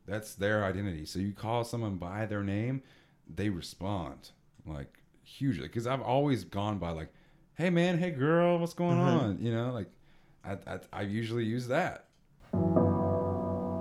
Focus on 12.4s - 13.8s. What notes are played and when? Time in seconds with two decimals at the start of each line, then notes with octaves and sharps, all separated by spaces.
12.53 F#2 E3
12.76 G1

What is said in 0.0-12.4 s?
That's their identity. So you call someone by their name, they respond like hugely. Because I've always gone by like, "Hey man, hey girl, what's going Mhm. on?" You know, like I, I I usually use that.